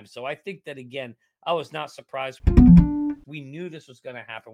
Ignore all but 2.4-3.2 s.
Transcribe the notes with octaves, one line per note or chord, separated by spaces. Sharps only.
F4
B3
F3
D4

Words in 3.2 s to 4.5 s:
We knew this was going to happen.